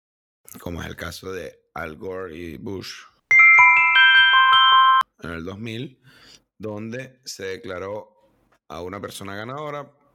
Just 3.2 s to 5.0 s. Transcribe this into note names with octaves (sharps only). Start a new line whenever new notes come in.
C7
E6 D7
B5 D7
B5 E7
G6 G7
G6 G7
C6
E6 G7
C6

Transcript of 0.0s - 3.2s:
como es el caso de Al Gore y Bush